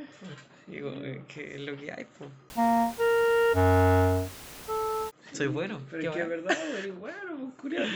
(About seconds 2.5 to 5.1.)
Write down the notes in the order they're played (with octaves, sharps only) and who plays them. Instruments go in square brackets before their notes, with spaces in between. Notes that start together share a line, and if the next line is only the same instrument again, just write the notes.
[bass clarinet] A#3
A#4
F#2
A4